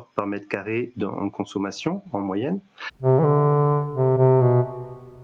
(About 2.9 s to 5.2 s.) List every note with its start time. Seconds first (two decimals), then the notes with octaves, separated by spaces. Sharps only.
3.02 C3
3.19 E3
3.25 D3
3.95 C3
4.18 C3
4.41 B2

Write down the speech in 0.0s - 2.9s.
par mètre carré en consommation en moyenne.